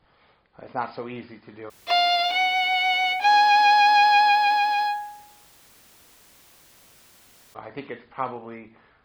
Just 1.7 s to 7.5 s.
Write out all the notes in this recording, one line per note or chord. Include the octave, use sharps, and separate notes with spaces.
F5
F#5
G#5